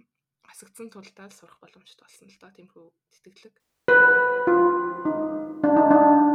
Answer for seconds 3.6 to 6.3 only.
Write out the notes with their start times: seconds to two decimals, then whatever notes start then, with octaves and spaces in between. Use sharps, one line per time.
3.88 B4
4.47 F4
5.05 D#4
5.64 D4
5.77 D#4
5.91 D4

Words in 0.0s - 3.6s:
хасагдсан тулдаа л сурах боломжтой болсон л доо тиймэрхүү тэтгэлэг.